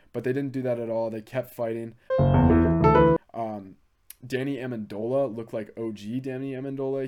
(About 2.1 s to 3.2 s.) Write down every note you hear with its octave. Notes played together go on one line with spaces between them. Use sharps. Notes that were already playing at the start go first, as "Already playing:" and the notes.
Already playing: C5
F#1
E2
E3
E3
D2 A4
E3 B4